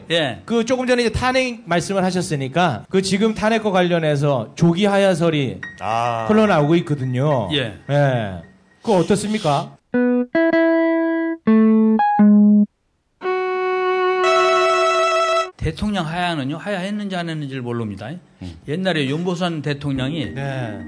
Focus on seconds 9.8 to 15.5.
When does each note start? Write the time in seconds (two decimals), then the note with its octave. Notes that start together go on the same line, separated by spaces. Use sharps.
9.94 B3
10.35 E4
10.53 E4
11.47 A3
11.99 G#5
12.19 G#3
13.22 F#4
14.24 E5 E6